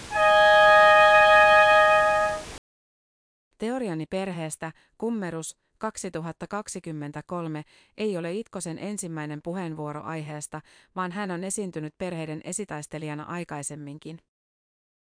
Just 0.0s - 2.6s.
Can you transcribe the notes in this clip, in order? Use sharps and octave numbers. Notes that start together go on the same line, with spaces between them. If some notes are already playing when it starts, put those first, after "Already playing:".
D#5 G#5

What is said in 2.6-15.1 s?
Teoriani perheestä, kummerus, 2023 ei ole Itkosen ensimmäinen puheenvuoro aiheesta, vaan hän on esiintynyt perheiden esitaistelijana aikaisemminkin.